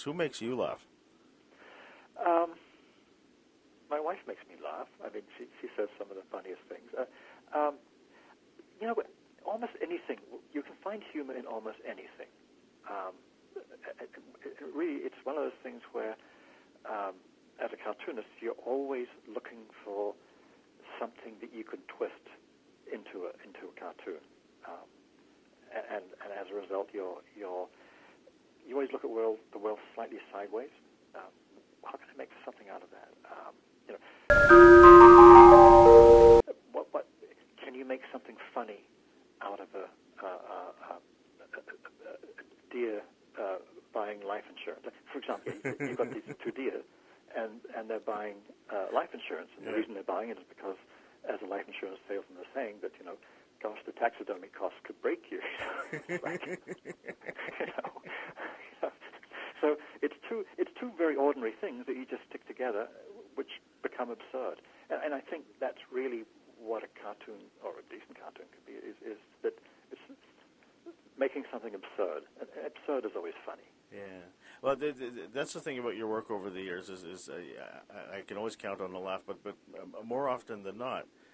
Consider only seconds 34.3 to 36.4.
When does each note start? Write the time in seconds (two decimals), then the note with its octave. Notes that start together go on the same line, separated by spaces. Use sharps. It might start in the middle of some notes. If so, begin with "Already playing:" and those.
Already playing: D5 F6 G#6
34.49 F4 D#6 G6
34.83 F4 C6 D#6
35.01 A#5 D6
35.18 F4 G#5 C6
35.35 G5 A#5
35.52 D5
35.86 A#4
36.21 A#4